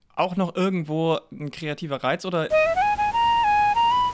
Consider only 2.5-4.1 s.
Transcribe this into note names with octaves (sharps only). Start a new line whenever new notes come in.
D#5
E5
F#5
G#5
G#5
A#5
G#5
A#5
B5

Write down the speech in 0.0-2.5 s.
auch noch irgendwo ein kreativer Reiz oder